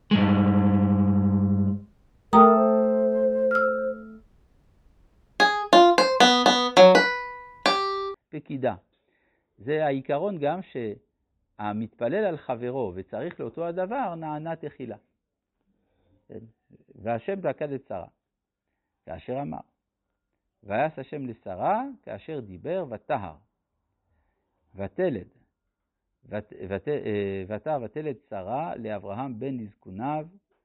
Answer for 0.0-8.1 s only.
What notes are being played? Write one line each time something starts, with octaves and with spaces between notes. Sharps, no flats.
G2 G#3
A3 A4 A#4 G5 A#5 D#6
C5
E6 F6
G#4
F4
C5
B3
B3
F#3
B4
G4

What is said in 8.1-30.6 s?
פקידה. זה העיקרון גם שהמתפלל על חברו וצריך לאותו הדבר, נענה תחילה. כן? והשם פקד את שרה, כאשר אמר, ויעש השם לשרה כאשר דיבר וטהר, ותלד, ותהר ותלד שרה לאברהם בן לזקוניו